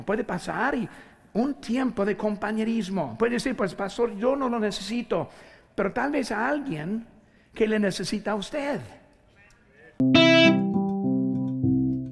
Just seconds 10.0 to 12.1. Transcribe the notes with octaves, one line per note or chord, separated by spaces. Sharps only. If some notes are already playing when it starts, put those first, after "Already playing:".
Already playing: C3
E3 E4
G3
G3
C3
C3
C2